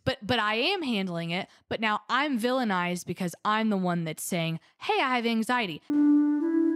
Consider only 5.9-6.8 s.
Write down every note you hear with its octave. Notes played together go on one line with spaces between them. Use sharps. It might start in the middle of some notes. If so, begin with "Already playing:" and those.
Already playing: D4
E4